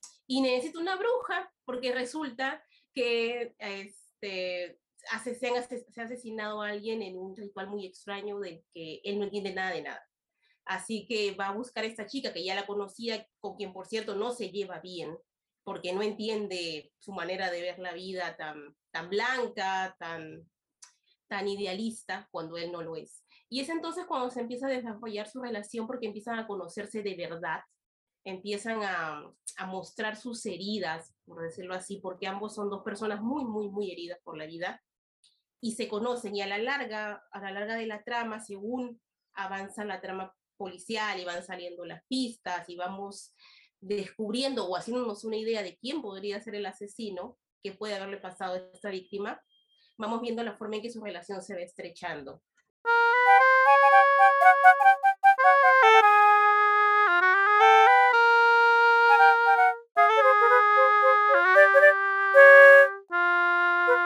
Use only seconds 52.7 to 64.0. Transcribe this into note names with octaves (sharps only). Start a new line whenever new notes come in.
A#4
B4
G5
C5
C#5 G#5
G#5
G5
G5
F5
F#5
F#5
G#5
G5
G5
G5
C5
C#5 F#5
C5 F#5
A4 G5
G5
G#4 G#5
F4
F#4
G4
G#4
A4 G5
B4
A#4
G#5
G5
G5
F#5
G#4 F5
A4
C#5
G#4 C5
A#4
B4
C5
C5
C#5
F4
F#4
G4 D5
C#5
D5
C#5
F4
B4